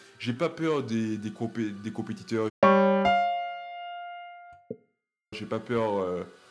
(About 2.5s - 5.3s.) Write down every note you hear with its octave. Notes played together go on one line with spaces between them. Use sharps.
G3 C#5
F5